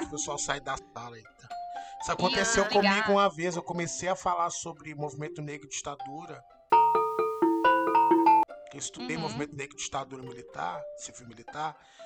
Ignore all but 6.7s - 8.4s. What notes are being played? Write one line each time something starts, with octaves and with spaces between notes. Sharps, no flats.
A4 A#5
A4
A4
E4
C5 B5
A4
A#5
E4
A5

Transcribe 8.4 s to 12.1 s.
que Eu estudei Uhum. movimento negro e ditadura militar, civil militar.